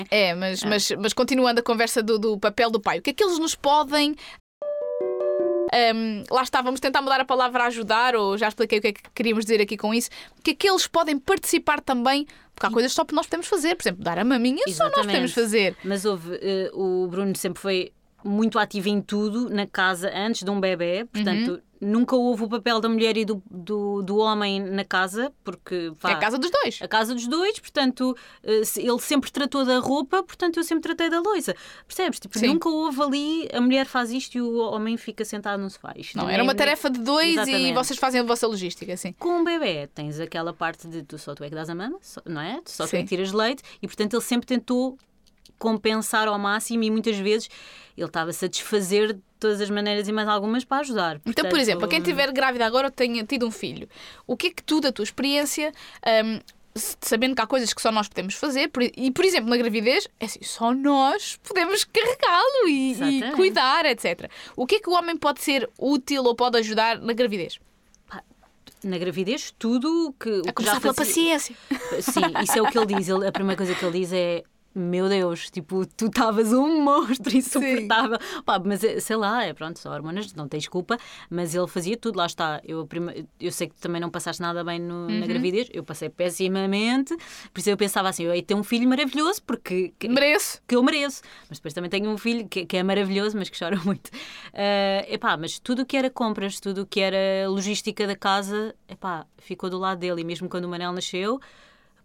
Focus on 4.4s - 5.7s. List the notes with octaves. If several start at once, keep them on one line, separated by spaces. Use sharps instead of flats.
D5
B4
F#4
D5
F4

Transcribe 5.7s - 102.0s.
Um, lá está, vamos tentar mudar a palavra ajudar, ou já expliquei o que é que queríamos dizer aqui com isso. O que é que eles podem participar também porque há coisas só que nós podemos fazer. Por exemplo, dar a maminha Exatamente. só nós podemos fazer. Mas houve, uh, o Bruno sempre foi muito ativo em tudo na casa antes de um bebê, portanto, uhum nunca houve o papel da mulher e do, do, do homem na casa, porque é a casa dos dois. A casa dos dois, portanto, eh, ele sempre tratou da roupa, portanto, eu sempre tratei da louça. Percebes? Tipo, Sim. nunca houve ali a mulher faz isto e o homem fica sentado no sofá. Isto não, era uma tarefa de dois Exatamente. e vocês fazem a vossa logística, assim. Com um bebê, tens aquela parte de tu só tu é que dás a mama, não é? Tu só tu é que tiras leite e, portanto, ele sempre tentou compensar ao máximo e muitas vezes ele estava-se a desfazer de todas as maneiras e mais algumas para ajudar. Portanto, então, por exemplo, a quem estiver grávida agora ou tenha tido um filho, o que é que tu, da tua experiência, um, sabendo que há coisas que só nós podemos fazer, e por exemplo, na gravidez, é assim, só nós podemos carregá-lo e, e, cuidar, etc. O que é que o homem pode ser útil ou pode ajudar na gravidez? Na gravidez, tudo que. A começar já pela paciência. Sim, isso é o que ele diz. Ele, a primeira coisa que ele diz é meu Deus, tipo, tu estavas um monstro insuportável. Pá, mas eh, sei lá, é pronto, são hormonas, não tens culpa, mas ele fazia tudo, lá está. Eu, prime... eu sei que também não passaste nada bem no, uhum. na gravidez, eu passei pessimamente, por isso eu pensava assim, eu ia ter um filho maravilhoso, porque. Que, mereço. Que eu mereço. Mas depois também tenho um filho que, que é maravilhoso, mas que chora muito. Uh, epá, mas tudo o que era compras, tudo o que era logística da casa, epá, ficou do lado dele, e mesmo quando o Manel nasceu